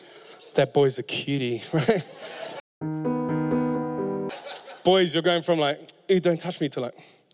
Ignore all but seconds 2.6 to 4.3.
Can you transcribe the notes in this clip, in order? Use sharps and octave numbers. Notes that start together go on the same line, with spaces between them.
D#3
B3
D#3
B3
B3
G3